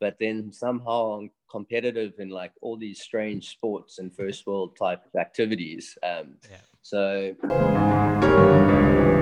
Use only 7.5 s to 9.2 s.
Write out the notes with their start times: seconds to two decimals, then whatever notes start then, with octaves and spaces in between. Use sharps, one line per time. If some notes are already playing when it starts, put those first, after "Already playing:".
Already playing: C#3 E3 G#4 C5
7.60 G#3
7.75 G#2
7.91 G#2
8.06 G#2
8.22 G3 A#4 C#5
8.38 G2
8.52 G2
8.69 C#2
8.83 C3
8.99 E3